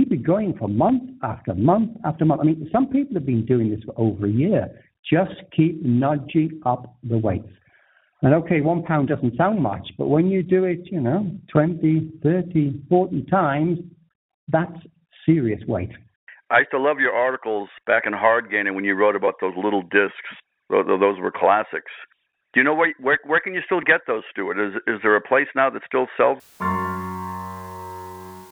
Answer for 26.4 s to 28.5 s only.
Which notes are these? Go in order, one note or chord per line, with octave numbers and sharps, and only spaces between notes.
F#2 C6 C#6 F6 A6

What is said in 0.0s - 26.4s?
keep it going for month after month after month. I mean, some people have been doing this for over a year. Just keep nudging up the weights. And okay, one pound doesn't sound much, but when you do it, you know, 20, 30, 40 times, that's serious weight. I used to love your articles back in Hardgainer when you wrote about those little discs. Those were classics. Do you know where where, where can you still get those, Stuart? Is is there a place now that still sells